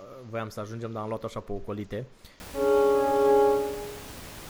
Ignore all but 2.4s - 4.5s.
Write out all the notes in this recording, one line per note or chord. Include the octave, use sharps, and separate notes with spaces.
C#4 D4 G#4